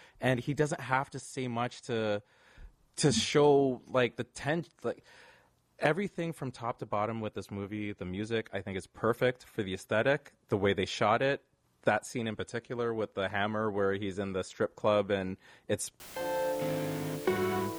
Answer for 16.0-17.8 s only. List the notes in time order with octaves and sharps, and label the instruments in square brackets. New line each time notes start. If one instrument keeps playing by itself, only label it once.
[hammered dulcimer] D3 F3 A5 [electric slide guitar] C5
[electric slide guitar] D#3 C4
[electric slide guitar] G#2 G3 [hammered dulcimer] E3 E4 [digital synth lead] F#4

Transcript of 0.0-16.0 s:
and he doesn't have to say much to to show like the tense like everything from top to bottom with this movie the music i think is perfect for the aesthetic the way they shot it that scene in particular with the hammer where he's in the strip club and it's